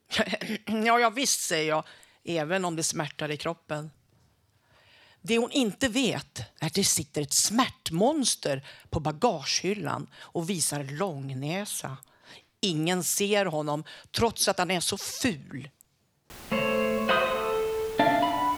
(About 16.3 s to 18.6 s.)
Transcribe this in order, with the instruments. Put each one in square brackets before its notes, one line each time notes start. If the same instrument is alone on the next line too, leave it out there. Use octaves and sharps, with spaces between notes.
[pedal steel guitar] A3 C5 C#5
F#4 C5 E5 C6 D#6
A4
D4 E5 F5
F#5 B5